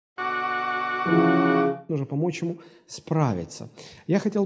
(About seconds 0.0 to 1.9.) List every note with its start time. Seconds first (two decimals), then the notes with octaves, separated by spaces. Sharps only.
0.18 B2 D3 F#4 D6
1.05 C#3 E3 F3